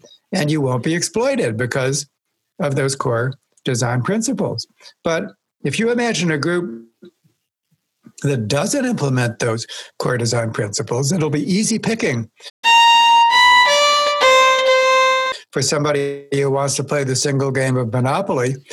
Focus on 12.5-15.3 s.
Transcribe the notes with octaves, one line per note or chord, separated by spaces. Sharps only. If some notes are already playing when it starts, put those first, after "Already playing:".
A#5
B5
D5
C5
C5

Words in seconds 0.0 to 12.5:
and you won't be exploited because of those core design principles. But if you imagine a group that doesn't implement those core design principles, it'll be easy picking